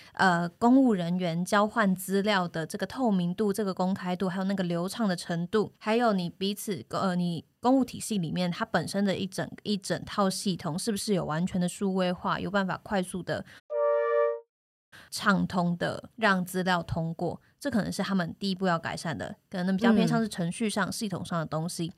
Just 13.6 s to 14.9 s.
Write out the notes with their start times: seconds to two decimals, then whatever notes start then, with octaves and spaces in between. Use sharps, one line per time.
13.72 A#4 D5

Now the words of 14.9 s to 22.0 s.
畅通的让资料通过，这可能是他们第一步要改善的，可能比较偏向是程序上、系统上的东西。